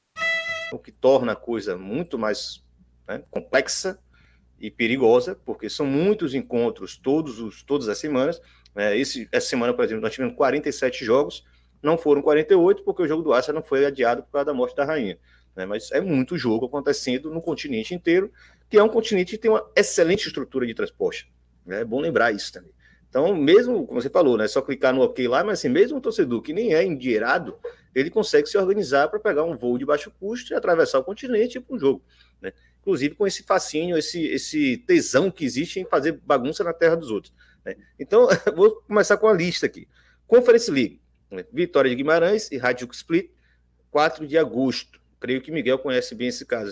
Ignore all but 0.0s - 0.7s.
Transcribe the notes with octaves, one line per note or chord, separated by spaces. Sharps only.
E5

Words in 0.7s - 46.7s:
o que torna a coisa muito mais né, complexa e perigosa, porque são muitos encontros todos os, todas as semanas. Né? Esse, essa semana, por exemplo, nós tivemos 47 jogos, não foram 48, porque o jogo do Arsenal não foi adiado por causa da morte da rainha. Né? Mas é muito jogo acontecendo no continente inteiro, que é um continente que tem uma excelente estrutura de transporte. Né? É bom lembrar isso também. Então, mesmo, como você falou, né, só clicar no OK lá, mas assim, mesmo um torcedor que nem é endinheirado, ele consegue se organizar para pegar um voo de baixo custo e atravessar o continente para o jogo. Né? Inclusive com esse fascínio, esse, esse tesão que existe em fazer bagunça na terra dos outros. Né? Então, vou começar com a lista aqui. Conference League, né? Vitória de Guimarães e Rádio Split, 4 de agosto. Creio que Miguel conhece bem esse caso.